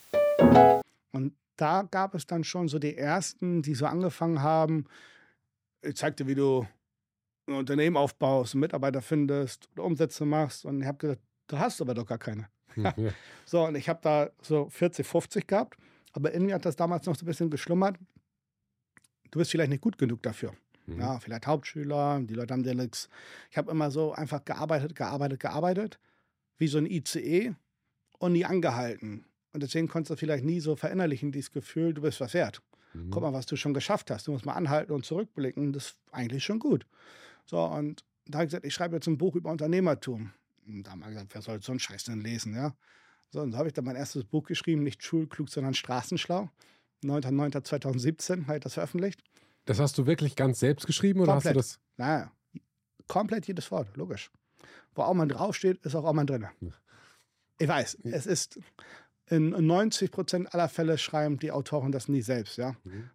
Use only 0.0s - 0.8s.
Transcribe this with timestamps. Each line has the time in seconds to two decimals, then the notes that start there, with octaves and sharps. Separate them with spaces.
0.14 D5
0.39 F1 E2 B2 A#3 C#5
0.54 G#4 B4 E5 F#5 G#5